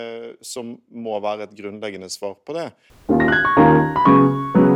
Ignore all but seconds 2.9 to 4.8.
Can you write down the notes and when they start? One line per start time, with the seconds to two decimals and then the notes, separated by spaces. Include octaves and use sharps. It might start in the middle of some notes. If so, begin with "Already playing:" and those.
3.09 D#2 D#3 A#3 C#4 F4
3.20 A#6
3.28 F#6
3.32 G#6
3.45 C#6
3.57 D#2 D#3 A#3 C#4 F4 A#5
3.96 B5
4.05 C#3 F#3 B3 C#6
4.55 C#3 F#3 B3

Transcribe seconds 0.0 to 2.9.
som må være et grunnleggende svar på det,